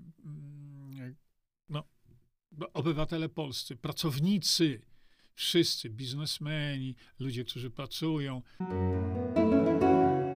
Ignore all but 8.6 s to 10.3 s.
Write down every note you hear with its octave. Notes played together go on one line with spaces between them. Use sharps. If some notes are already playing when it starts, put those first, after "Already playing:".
Already playing: F#3
F#2
A2
B3
A3 E4
C#4
E3
E4
E3 C#4 F#4
C#3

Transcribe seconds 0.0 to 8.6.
mm, no, obywatele polscy, pracownicy, wszyscy, biznesmeni, ludzie, którzy pracują,